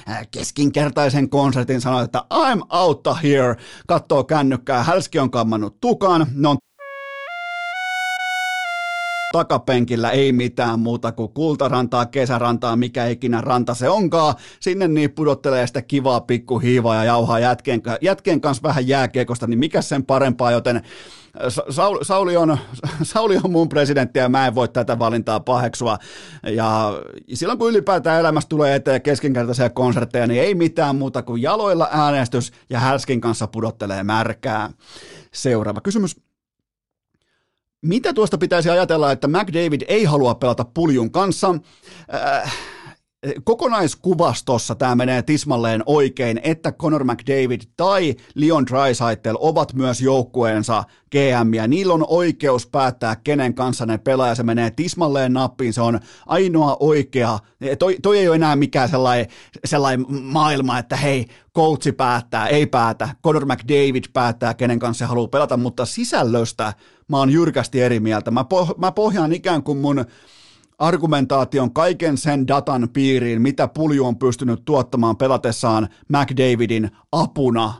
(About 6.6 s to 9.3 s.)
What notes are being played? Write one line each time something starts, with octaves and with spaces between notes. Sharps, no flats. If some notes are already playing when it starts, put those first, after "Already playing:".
C#5
F5
F#5
F#5
F5